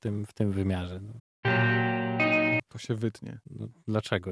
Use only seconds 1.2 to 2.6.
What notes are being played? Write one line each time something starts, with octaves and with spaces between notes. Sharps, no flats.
A#2 F#3 G4
D#4